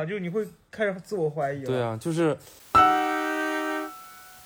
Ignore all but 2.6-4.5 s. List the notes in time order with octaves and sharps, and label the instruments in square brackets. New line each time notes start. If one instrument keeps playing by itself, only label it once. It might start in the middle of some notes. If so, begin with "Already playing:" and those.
[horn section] D#4 G4 [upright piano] F#5 E6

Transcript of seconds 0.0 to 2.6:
就是你会开始自我怀疑了。对啊，就是，